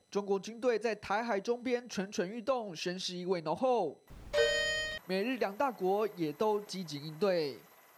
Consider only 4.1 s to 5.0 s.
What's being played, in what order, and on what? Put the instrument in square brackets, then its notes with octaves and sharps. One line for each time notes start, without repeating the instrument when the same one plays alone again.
[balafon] A#4 D5 [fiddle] D#5